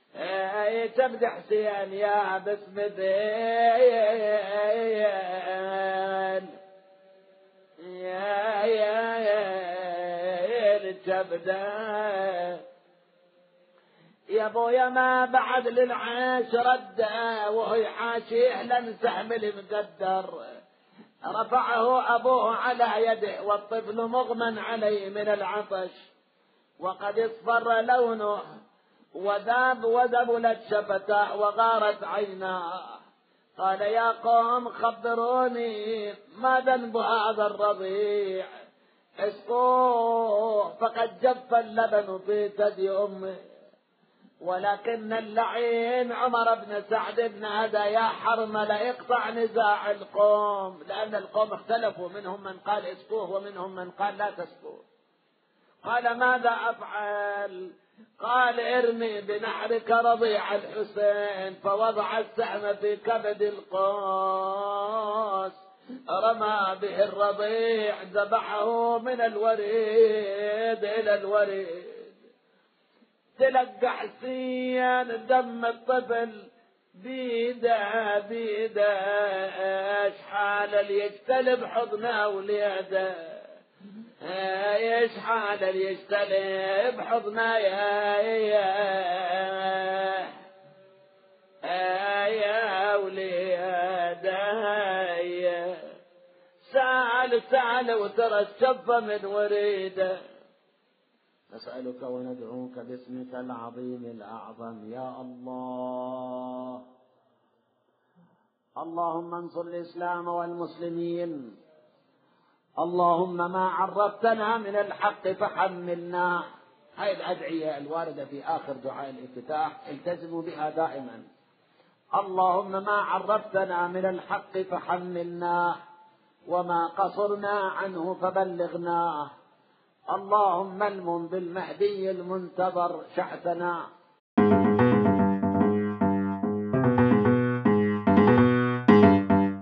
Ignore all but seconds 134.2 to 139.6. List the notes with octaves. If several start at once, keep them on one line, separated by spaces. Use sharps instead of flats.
G#2
G2
G#2
B2
G#2
G2
G2
G2
G2
G#2
G2
G#2
C3
B2
B2
G#2
B2
G#2
G2
G#2
B2
B2
G#2
G2
G2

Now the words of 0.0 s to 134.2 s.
كبد حسين يا بس مثل يا يا يا الكبده يا ابويا ما بعد للعيش رده وهو يحاشيه لنسهم المقدر. رفعه أبوه على يده والطفل مغمى عليه من العطش. وقد اصفر لونه وذاب وذبلت شفتاه وغارت عيناه. قال يا قوم خبروني ما ذنب هذا الرضيع اسقوه فقد جف اللبن في ثدي امه ولكن اللعين عمر بن سعد بن هذا يا حرملة يقطع نزاع القوم لأن القوم اختلفوا منهم من قال اسقوه ومنهم من قال لا تسقوه. قال ماذا أفعل؟ قال ارمي بنحرك رضيع الحسين فوضع السهم في كبد القوس رمى به الرضيع ذبحه من الوريد إلى الوريد. تلقى حسين دم الطفل بيده بيده إيش حال اللي يجتلب حضنه وليده اللي يجتلب حضنه يا يا وليده سأل سأل وترى الشفه من وريده. نسألك وندعوك باسمك العظيم الأعظم يا الله. اللهم انصر الإسلام والمسلمين. اللهم ما عرفتنا من الحق فحملنا. هاي الأدعية الواردة في آخر دعاء الافتتاح التزموا بها دائما. اللهم ما عرفتنا من الحق فحملناه وما قصرنا عنه فبلغناه اللهم المن بالمهدي المنتظر شعثنا